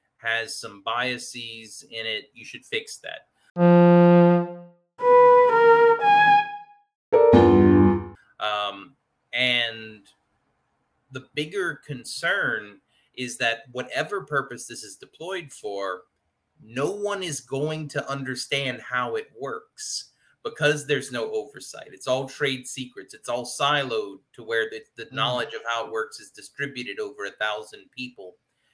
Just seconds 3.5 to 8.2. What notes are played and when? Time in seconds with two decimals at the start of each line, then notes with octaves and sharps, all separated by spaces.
3.58 F3
5.02 B4
5.53 A#4
6.03 G#5
7.12 A4 A#4 D5
7.33 E2 G2 F4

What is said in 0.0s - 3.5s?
has some biases in it. You should fix that.